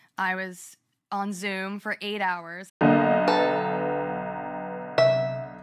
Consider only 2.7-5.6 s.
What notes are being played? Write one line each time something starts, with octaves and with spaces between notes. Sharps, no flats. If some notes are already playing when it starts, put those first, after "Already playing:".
B1 D3 A#3 D4 A4 D#5
A4 B4 G5 A#5
C3 E5